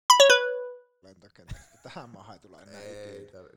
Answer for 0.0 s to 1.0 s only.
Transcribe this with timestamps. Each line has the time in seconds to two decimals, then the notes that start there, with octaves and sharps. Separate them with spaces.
0.10 B5
0.20 C#5
0.30 B4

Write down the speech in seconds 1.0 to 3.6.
lentokentälle. että Tähän maahan ei tule enää Ei, ikinä.